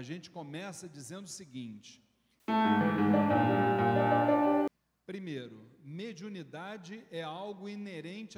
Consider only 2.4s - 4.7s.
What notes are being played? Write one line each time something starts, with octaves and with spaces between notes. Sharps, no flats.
A3
G#2
E3
G#2
D4
A#2
G3
G3
A#2
D4
D4
D4
G4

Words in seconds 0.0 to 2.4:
gente começa dizendo o seguinte: